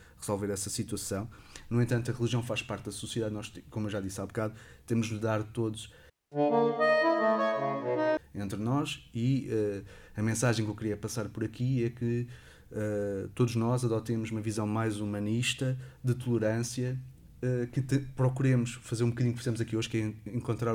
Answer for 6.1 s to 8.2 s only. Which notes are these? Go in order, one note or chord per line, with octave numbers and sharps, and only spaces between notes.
D3
A#3
D#5
E4
A3
C#5
C#3
B2
D#4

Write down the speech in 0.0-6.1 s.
resolver essa situação. No entanto, a religião faz parte da sociedade, nós, como eu já disse há bocado, temos de dar todos